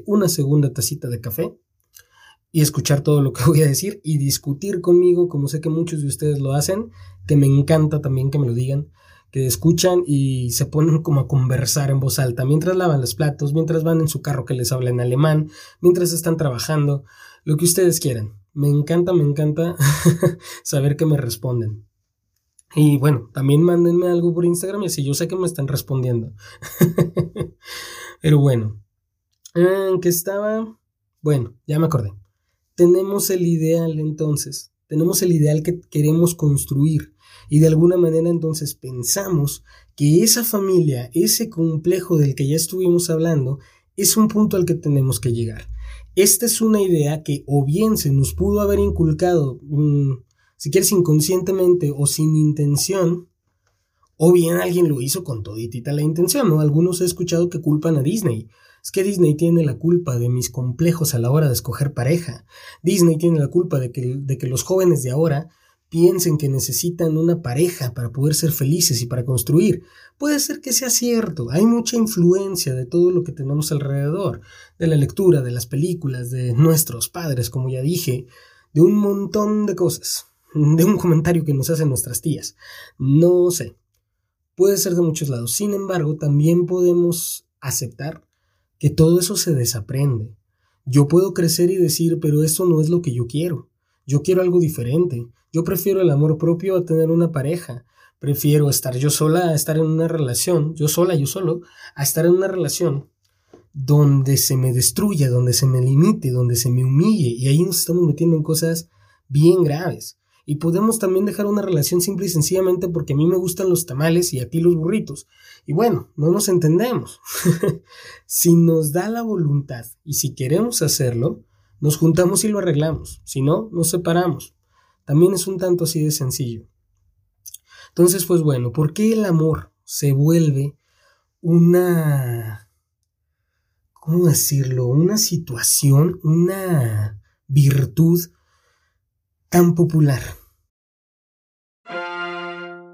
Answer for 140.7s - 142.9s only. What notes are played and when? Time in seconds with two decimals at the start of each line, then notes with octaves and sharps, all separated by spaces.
141.86 F3 F5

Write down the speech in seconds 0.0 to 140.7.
una segunda tacita de café y escuchar todo lo que voy a decir y discutir conmigo, como sé que muchos de ustedes lo hacen, que me encanta también que me lo digan, que escuchan y se ponen como a conversar en voz alta mientras lavan los platos, mientras van en su carro que les habla en alemán, mientras están trabajando, lo que ustedes quieran. Me encanta, me encanta saber que me responden. Y bueno, también mándenme algo por Instagram y así yo sé que me están respondiendo. Pero bueno, ¿en qué estaba? Bueno, ya me acordé tenemos el ideal entonces, tenemos el ideal que queremos construir y de alguna manera entonces pensamos que esa familia, ese complejo del que ya estuvimos hablando, es un punto al que tenemos que llegar. Esta es una idea que o bien se nos pudo haber inculcado, mm, si quieres inconscientemente o sin intención, o bien alguien lo hizo con toditita la intención, ¿no? Algunos he escuchado que culpan a Disney. Es que Disney tiene la culpa de mis complejos a la hora de escoger pareja. Disney tiene la culpa de que, de que los jóvenes de ahora piensen que necesitan una pareja para poder ser felices y para construir. Puede ser que sea cierto, hay mucha influencia de todo lo que tenemos alrededor, de la lectura, de las películas, de nuestros padres, como ya dije, de un montón de cosas, de un comentario que nos hacen nuestras tías. No sé, puede ser de muchos lados. Sin embargo, también podemos aceptar que todo eso se desaprende. Yo puedo crecer y decir, pero eso no es lo que yo quiero. Yo quiero algo diferente. Yo prefiero el amor propio a tener una pareja. Prefiero estar yo sola a estar en una relación, yo sola, yo solo, a estar en una relación donde se me destruya, donde se me limite, donde se me humille. Y ahí nos estamos metiendo en cosas bien graves. Y podemos también dejar una relación simple y sencillamente porque a mí me gustan los tamales y a ti los burritos. Y bueno, no nos entendemos. si nos da la voluntad y si queremos hacerlo, nos juntamos y lo arreglamos. Si no, nos separamos. También es un tanto así de sencillo. Entonces, pues bueno, ¿por qué el amor se vuelve una... ¿Cómo decirlo? Una situación, una virtud tan popular.